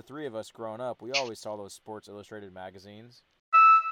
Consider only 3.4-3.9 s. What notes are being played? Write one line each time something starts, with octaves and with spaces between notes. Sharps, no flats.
E6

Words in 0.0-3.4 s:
three of us growing up, we always saw those Sports Illustrated magazines.